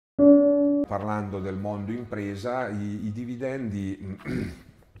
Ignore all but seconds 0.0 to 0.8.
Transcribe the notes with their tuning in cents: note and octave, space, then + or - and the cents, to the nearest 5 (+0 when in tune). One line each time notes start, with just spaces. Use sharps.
D4 -40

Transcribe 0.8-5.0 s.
parlando del mondo impresa, i, i dividendi